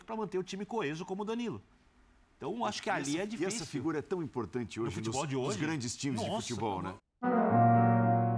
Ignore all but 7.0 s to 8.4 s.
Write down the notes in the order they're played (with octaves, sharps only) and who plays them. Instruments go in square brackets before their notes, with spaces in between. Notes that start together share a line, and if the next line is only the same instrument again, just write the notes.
[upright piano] F#3 [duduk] B3
[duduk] A#3
G#3
[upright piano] A#2 [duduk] A#3
[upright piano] F#3
A#2